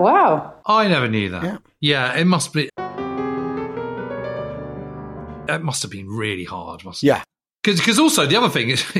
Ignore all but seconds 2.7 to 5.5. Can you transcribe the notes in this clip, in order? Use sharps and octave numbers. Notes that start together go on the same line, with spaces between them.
G1 F#4
F2 G4
C3 G#4
E3 G#4
B1 A4
B2 A#4
G3 B4
C#5
B1
D5
D2 D5
D3
G3
D2
D#2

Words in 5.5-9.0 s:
It must have been really hard. Must Yeah. Because because also the other thing is,